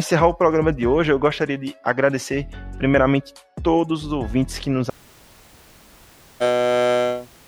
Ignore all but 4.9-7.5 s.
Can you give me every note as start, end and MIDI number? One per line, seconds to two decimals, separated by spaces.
6.41 7.18 47